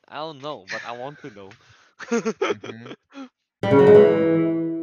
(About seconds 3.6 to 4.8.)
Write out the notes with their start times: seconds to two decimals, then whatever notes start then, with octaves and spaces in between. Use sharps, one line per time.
3.63 G3
3.71 C#3
3.79 F#3
3.87 G#3
3.95 E3